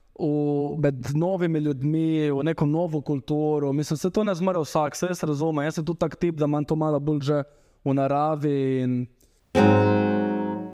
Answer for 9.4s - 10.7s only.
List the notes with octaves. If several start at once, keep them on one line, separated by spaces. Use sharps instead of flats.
G#2 F#3 G#3 C4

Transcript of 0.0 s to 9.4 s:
v, med novimi ljudmi, v neko novo kulturo. Mislim, se to ne zmore vsak, se jaz razumem. Jaz sem tudi tak tip, da imam to malo bolj že v naravi. In,